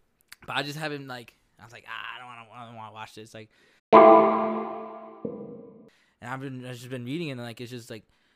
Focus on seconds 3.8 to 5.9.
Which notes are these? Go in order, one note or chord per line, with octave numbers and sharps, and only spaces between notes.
A3 E4 F4 G4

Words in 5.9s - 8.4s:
and I've been I've just been reading and like it's just like